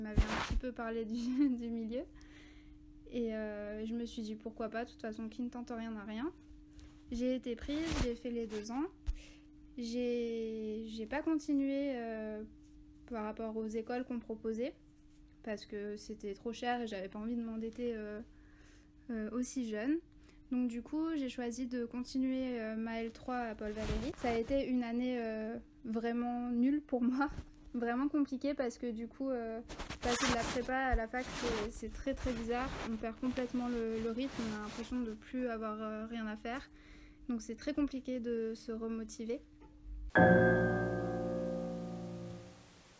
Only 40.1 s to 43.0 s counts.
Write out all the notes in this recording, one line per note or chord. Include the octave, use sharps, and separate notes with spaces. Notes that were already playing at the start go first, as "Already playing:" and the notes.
A#1 F#3 C5 F#5 G6 G#6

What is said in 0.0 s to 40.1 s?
m'avait un petit peu parlé du, milieu. Et euh, je me suis dit pourquoi pas, de toute façon qui ne tente rien n'a rien. J'ai été prise, j'ai fait les deux ans. J'ai pas continué euh, par rapport aux écoles qu'on proposait parce que c'était trop cher et j'avais pas envie de m'endetter euh, euh, aussi jeune. Donc du coup, j'ai choisi de continuer ma L3 à Paul Valéry. Ça a été une année vraiment nulle pour moi vraiment compliqué parce que du coup, passer de la prépa à la fac, c'est- très très bizarre. On perd complètement le, rythme, on a l'impression de plus avoir rien à faire. Donc c'est très compliqué de se remotiver.